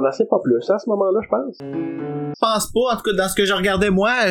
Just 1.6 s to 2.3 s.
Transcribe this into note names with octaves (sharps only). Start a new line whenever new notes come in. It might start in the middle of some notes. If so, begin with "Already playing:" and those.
Already playing: C#3
E3
D3